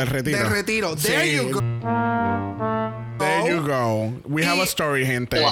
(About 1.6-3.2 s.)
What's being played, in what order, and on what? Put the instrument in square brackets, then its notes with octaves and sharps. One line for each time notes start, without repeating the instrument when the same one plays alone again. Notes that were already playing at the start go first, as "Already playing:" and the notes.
Already playing: [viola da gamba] A#2
[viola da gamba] A2 [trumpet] A#3
[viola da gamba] G2
[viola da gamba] A#2 [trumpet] A3